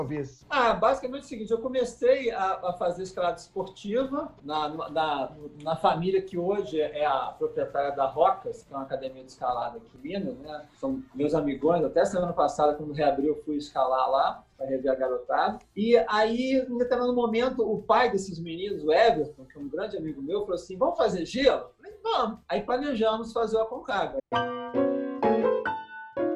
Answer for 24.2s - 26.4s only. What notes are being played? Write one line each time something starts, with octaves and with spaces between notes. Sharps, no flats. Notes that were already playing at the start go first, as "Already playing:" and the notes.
B3 F5 A#5 D6 G6 F#7
B3 C#4 F#4 C5 C#5
A3 A#3 F#4 C#5 G#5
G4 A4 B4 C5
A5 F#6
D#4 F4 C#5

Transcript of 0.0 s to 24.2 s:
vez. Ah, basicamente é o seguinte, eu comecei a, a fazer escalada esportiva na, na, na, família que hoje é a proprietária da Rocas, que é uma academia de escalada aqui em Minas, né? São meus amigões, até semana passada, quando reabriu, eu fui escalar lá para rever a garotada. E aí, em determinado momento, o pai desses meninos, o Everton, que é um grande amigo meu, falou assim: vamos fazer gelo? Eu falei, vamos. Aí planejamos fazer o Aconcagua.